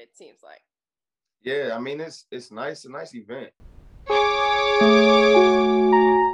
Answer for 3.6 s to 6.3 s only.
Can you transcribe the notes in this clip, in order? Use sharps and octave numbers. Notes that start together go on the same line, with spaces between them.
G#4 C#5 D6
A3
F#4 G#5
A#5